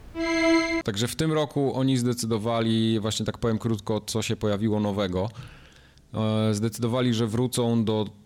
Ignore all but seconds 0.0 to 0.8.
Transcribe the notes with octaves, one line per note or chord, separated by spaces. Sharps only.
E4 C7